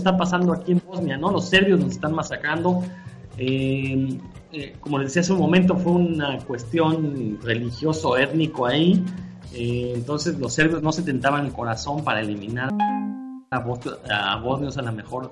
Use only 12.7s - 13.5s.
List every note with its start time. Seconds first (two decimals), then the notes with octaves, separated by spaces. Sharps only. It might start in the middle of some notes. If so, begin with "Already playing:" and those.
Already playing: G#3
12.80 G#5
12.88 C4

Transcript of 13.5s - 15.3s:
a, bosnios a la, mejor,